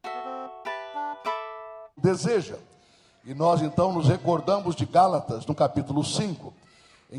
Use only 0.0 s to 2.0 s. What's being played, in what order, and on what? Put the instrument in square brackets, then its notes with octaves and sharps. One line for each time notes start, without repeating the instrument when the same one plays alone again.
[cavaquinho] F#4 A4 E5
[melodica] B3
C4
[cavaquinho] G4 B4 E5 A5
[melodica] D4
[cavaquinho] A4 E5 B5 D6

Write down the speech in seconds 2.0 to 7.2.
deseja. E nós então nos recordamos de Gálatas, no capítulo 5, em